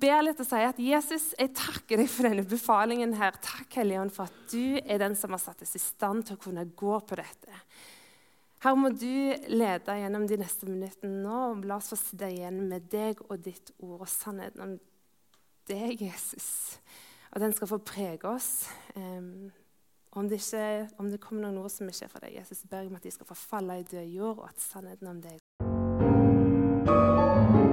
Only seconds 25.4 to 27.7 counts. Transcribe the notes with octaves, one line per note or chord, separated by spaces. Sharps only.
F#1
A1 G2 C#3 A#3 A#4
F#1 E3 E4 D5 C#6 D#6
C#5 A5
A1 D2 G#2
C#3 G3 F4 G#4 A4